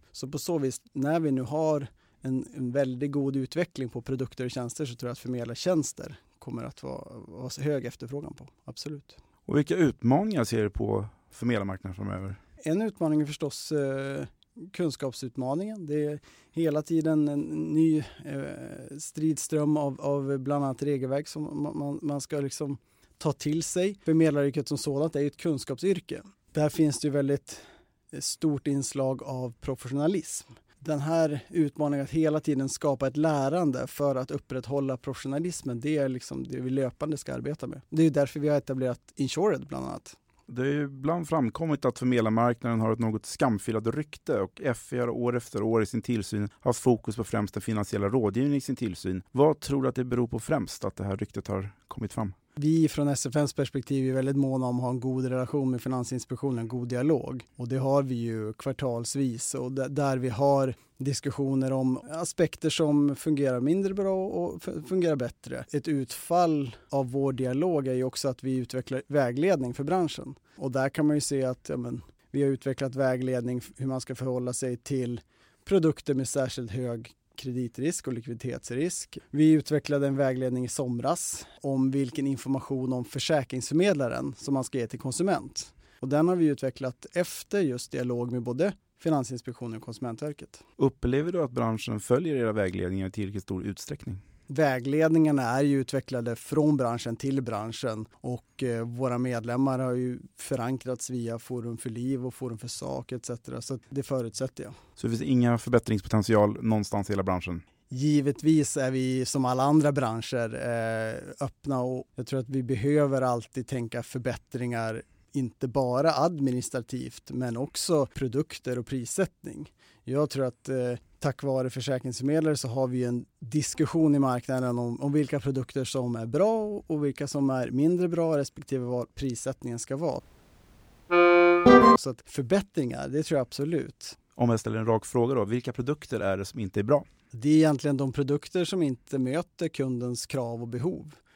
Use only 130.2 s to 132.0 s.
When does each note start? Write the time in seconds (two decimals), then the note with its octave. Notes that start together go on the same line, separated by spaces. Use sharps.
131.12 F3
131.66 D#3 B3 G4
131.81 A#3 C6